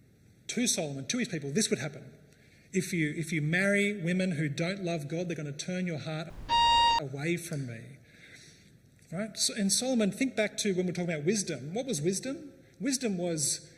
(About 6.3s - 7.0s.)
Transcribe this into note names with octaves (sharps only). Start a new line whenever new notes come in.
A#5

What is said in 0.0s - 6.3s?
to Solomon, to his people, this would happen. If you, if you marry women who don't love God, they're going to turn your heart